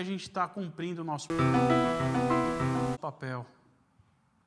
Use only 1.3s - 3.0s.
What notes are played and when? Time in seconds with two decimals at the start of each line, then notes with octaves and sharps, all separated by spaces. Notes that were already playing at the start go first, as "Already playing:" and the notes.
Already playing: E3
1.39 C3
1.54 B3
1.70 E4
1.84 E3
2.00 C3
2.14 B3
2.30 E4 C6
2.45 E3
2.60 C3
2.75 B3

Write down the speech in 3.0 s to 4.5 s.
papel.